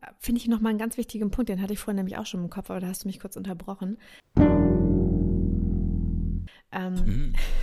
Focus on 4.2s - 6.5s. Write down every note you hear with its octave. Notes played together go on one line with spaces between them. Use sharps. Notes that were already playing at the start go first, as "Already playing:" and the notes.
E1 F#2 C#4 D4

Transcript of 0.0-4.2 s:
finde ich nochmal einen ganz wichtigen Punkt, den hatte ich vorhin nämlich auch schon im Kopf, aber da hast du mich kurz unterbrochen.